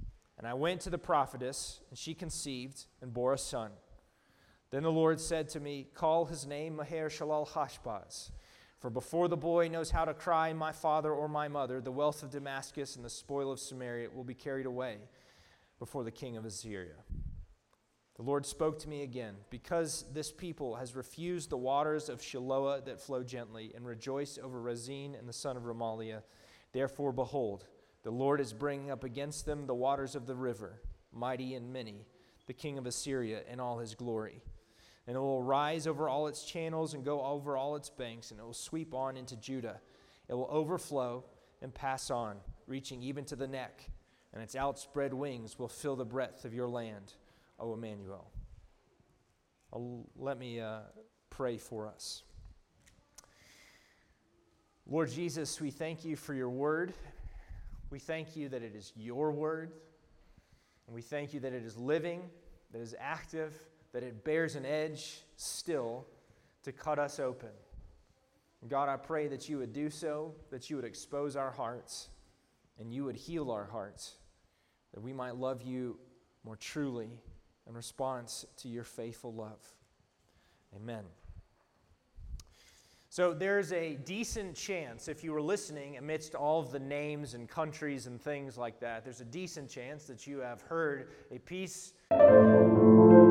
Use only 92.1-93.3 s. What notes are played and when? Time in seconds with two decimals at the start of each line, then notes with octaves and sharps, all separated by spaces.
92.11 E5
92.19 D5
92.28 A2 C5
92.51 F3 A3 E4
92.75 A2
92.98 F3 A3 E4
93.10 C5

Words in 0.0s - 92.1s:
And I went to the prophetess, and she conceived and bore a son. Then the Lord said to me, Call his name Maher Shalal Hashbaz. For before the boy knows how to cry, My father or my mother, the wealth of Damascus and the spoil of Samaria will be carried away before the king of Assyria. The Lord spoke to me again, Because this people has refused the waters of Shiloah that flow gently, and rejoiced over Rezin and the son of Remaliah, therefore, behold, the Lord is bringing up against them the waters of the river, mighty and many, the king of Assyria in all his glory. And it will rise over all its channels and go over all its banks, and it will sweep on into Judah. It will overflow and pass on, reaching even to the neck, and its outspread wings will fill the breadth of your land, O Emmanuel. Let me uh, pray for us. Lord Jesus, we thank you for your word. We thank you that it is your word. And we thank you that it is living, that it is active, that it bears an edge still to cut us open. God, I pray that you would do so, that you would expose our hearts, and you would heal our hearts, that we might love you more truly in response to your faithful love. Amen. So there's a decent chance, if you were listening amidst all of the names and countries and things like that, there's a decent chance that you have heard a piece